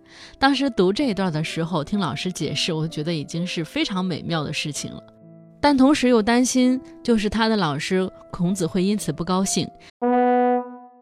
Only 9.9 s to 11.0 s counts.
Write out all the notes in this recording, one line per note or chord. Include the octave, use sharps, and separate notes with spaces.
B3